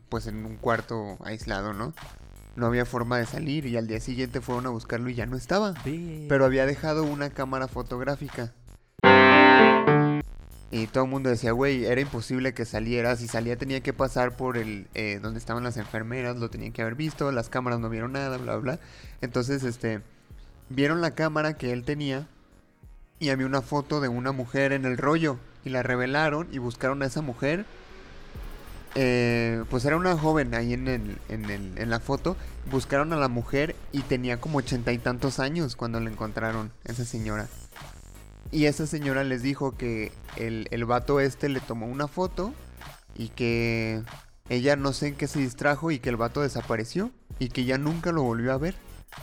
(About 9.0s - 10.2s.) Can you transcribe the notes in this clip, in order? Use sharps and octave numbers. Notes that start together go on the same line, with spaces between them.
G2 C3
D4
A3
D3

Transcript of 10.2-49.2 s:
Y todo el mundo decía, güey, era imposible que saliera. Si salía tenía que pasar por el... eh, donde estaban las enfermeras, lo tenían que haber visto. Las cámaras no vieron nada, bla, bla. Entonces, este... Vieron la cámara que él tenía. Y había una foto de una mujer en el rollo. Y la revelaron y buscaron a esa mujer. Eh, pues era una joven ahí en, el, en, el- en la foto. Buscaron a la mujer y tenía como ochenta y tantos años cuando la encontraron, esa señora. Y esa señora les dijo que el, el vato este le tomó una foto y que ella no sé en qué se distrajo y que el vato desapareció y que ya nunca lo volvió a ver.